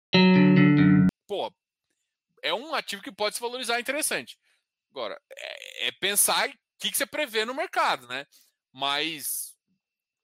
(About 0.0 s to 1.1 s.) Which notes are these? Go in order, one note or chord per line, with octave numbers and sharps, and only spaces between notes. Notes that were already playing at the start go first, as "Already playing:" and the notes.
F#3
D3
D3
F#2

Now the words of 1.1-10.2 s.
pô, é um ativo que pode se valorizar interessante. Agora, é, é pensar o que, que você prevê no mercado, né? Mas